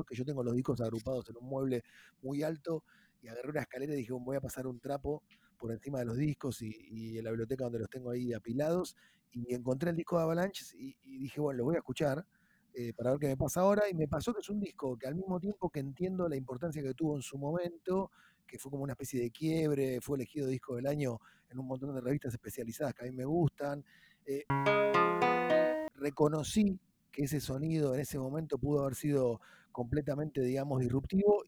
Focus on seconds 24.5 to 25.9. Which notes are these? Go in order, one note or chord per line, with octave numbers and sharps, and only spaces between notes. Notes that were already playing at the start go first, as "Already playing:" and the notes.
Already playing: C#3
G#3
F3
B3
D#4